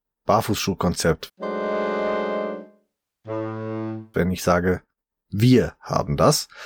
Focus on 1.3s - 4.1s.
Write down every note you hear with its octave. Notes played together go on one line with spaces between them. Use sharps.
F#3 G#3 A3 D4 D#4 C5
A2